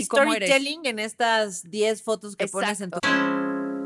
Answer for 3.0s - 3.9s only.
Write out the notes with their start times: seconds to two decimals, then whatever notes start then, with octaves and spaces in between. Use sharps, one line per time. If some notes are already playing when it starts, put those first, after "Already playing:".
3.03 F3 G#3 C4 C#4 E4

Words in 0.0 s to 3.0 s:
y storytelling en estas 10 fotos que pones en Exacto.